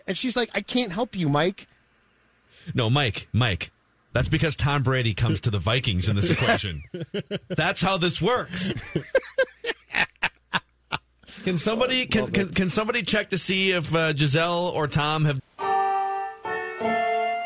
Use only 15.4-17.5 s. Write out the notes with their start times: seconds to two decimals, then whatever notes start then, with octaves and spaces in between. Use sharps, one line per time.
15.59 G4 A4 A#5 D6
16.45 F#4 A4
16.80 A3 A4 F5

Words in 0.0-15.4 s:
And she's like, I can't help you, Mike. No, Mike, Mike. That's because Tom Brady comes to the Vikings in this equation. That's how this works. Can somebody can, can, can somebody check to see if uh, Gisele or Tom have